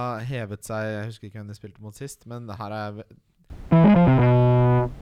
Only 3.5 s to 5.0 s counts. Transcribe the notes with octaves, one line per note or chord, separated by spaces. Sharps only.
E3
G#3
F3
C3
B2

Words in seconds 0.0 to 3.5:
hevet seg Jeg husker ikke hvem de spilte mot sist, men her er